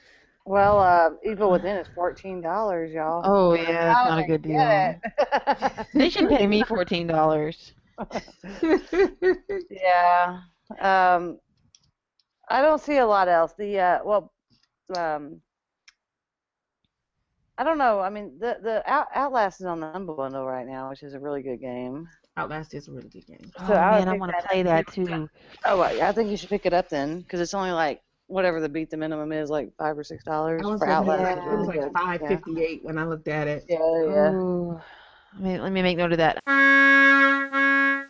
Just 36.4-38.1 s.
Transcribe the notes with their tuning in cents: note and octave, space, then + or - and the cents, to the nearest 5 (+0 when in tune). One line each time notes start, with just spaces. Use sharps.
C#4 -15
C#4 -10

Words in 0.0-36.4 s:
Well, uh, Evil Within is fourteen dollars, y'all. Oh yeah, that's not a good deal. They should pay me fourteen dollars. yeah. Um, I don't see a lot else. The uh, well, um, I don't know. I mean, the the Outlast is on the unbundle right now, which is a really good game. Outlast is a really good game. Oh So I man, I pick want to play that too. Oh, well, yeah, I think you should pick it up then, because it's only like whatever the beat the minimum is, like five or six dollars for Outlast. like, it was Really like good. five fifty eight when I looked at it. Yeah, yeah. yeah. Ooh. Let me, let me make note of that.